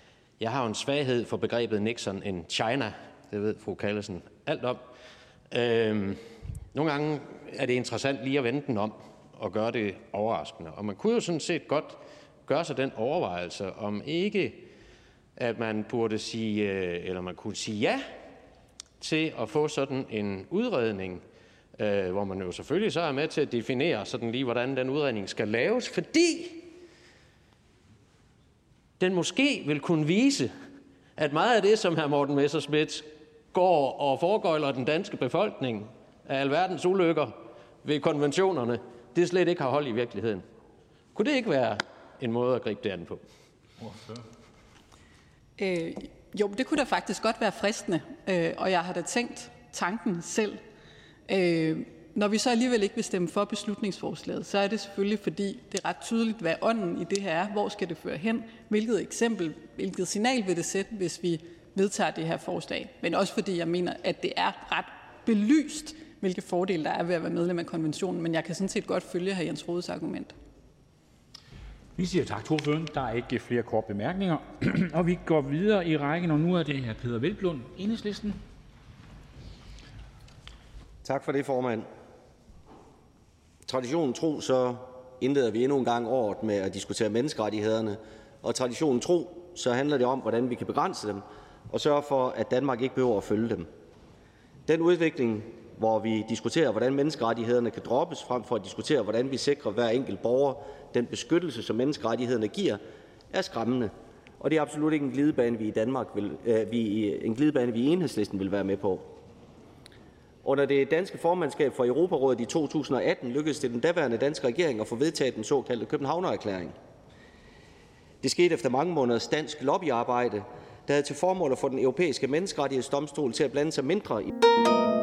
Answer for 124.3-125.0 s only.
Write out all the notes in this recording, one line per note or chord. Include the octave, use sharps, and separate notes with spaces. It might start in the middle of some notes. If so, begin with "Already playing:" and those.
Already playing: A#3 C4
A#4
A#3
A3 B3 D#5
A3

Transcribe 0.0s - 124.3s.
jeg har en svaghed for begrebet Nixon in China. Det ved fru Kallesen alt om. Øh, nogle gange er det interessant lige at vende den om og gøre det overraskende. Og man kunne jo sådan set godt gøre sig den overvejelse, om ikke at man burde sige, øh, eller man kunne sige ja til at få sådan en udredning, øh, hvor man jo selvfølgelig så er med til at definere sådan lige, hvordan den udredning skal laves, fordi den måske vil kunne vise, at meget af det, som hr. Morten Messerschmidt går og foregøjler den danske befolkning af alverdens ulykker ved konventionerne, det slet ikke har hold i virkeligheden. Kunne det ikke være en måde at gribe det an på? Øh, jo, det kunne da faktisk godt være fristende, øh, og jeg har da tænkt tanken selv. Øh, når vi så alligevel ikke vil stemme for beslutningsforslaget, så er det selvfølgelig, fordi det er ret tydeligt, hvad ånden i det her er. Hvor skal det føre hen? Hvilket eksempel, hvilket signal vil det sætte, hvis vi vedtager det her forslag? Men også fordi jeg mener, at det er ret belyst, hvilke fordele der er ved at være medlem af konventionen. Men jeg kan sådan set godt følge her Jens Rodes argument. Vi siger tak til ordføreren. Der er ikke flere korte bemærkninger. og vi går videre i rækken, og nu er det hr. Peter Velblund, Enhedslisten. Tak for det, formand. Traditionen tro, så indleder vi endnu en gang året med at diskutere menneskerettighederne, og traditionen tro, så handler det om, hvordan vi kan begrænse dem og sørge for, at Danmark ikke behøver at følge dem. Den udvikling, hvor vi diskuterer, hvordan menneskerettighederne kan droppes, frem for at diskutere, hvordan vi sikrer hver enkelt borger den beskyttelse, som menneskerettighederne giver, er skræmmende. Og det er absolut ikke en glidebane, vi i Danmark vil, øh, vi, en glidebane, vi i enhedslisten vil være med på. Under det danske formandskab for Europarådet i 2018 lykkedes det den daværende danske regering at få vedtaget den såkaldte Københavnererklæring. Det skete efter mange måneders dansk lobbyarbejde, der havde til formål at få den europæiske menneskerettighedsdomstol til at blande sig mindre i